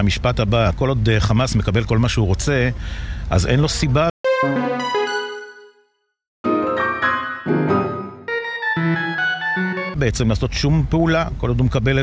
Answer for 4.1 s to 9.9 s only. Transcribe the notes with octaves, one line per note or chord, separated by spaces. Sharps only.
C5
C#3
B3
B5
G#4
F#6
G#3 A#3 D#4 F4 D#6
C5 E6
C#6 D6 E6 G6 A#6
C6 D#6 E6 F#6 G#6 A#6
C3 D#3 F3 F#3 A#3 G#4
G2 B2 G3 G4 D#6
A#4
A#5
A5
E3
G#5
F#5
A5
F#3
C#5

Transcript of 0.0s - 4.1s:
המשפט הבא, כל עוד חמאס מקבל כל מה שהוא רוצה, אז אין לו סיבה